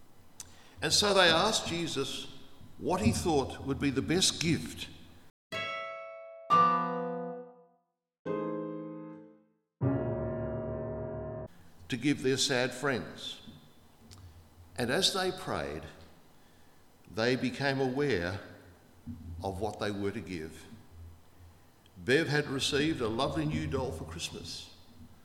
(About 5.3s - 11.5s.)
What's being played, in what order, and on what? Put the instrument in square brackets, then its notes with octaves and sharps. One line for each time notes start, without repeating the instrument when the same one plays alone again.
[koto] C#5 E5
[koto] F3 B3 A#5 [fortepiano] D6
[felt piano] E3 A3 D#4 G#4 C5
[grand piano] D1 C#2 A#2 C#4